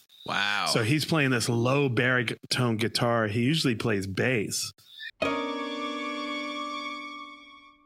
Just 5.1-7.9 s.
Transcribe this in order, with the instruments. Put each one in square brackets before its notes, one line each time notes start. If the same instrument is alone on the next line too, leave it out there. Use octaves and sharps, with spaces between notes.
[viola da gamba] B3 D4 C#5 [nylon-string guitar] C#4 [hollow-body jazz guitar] A#4 D#5 [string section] C#6 D6